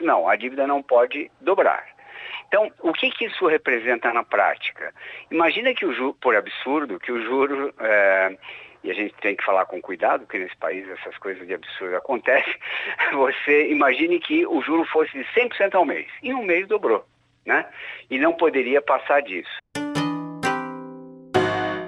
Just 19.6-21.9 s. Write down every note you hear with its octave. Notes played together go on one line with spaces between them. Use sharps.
D4
E3 D4 D#5
C4 G4 B4
G#1 F3 F#4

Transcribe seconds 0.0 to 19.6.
Não, a dívida não pode dobrar. Então, o que, que isso representa na prática? Imagina que o juro, por absurdo, que o juro é, e a gente tem que falar com cuidado, porque nesse país essas coisas de absurdo acontecem, você imagine que o juro fosse de 100% ao mês. Em um mês dobrou, né? E não poderia passar disso.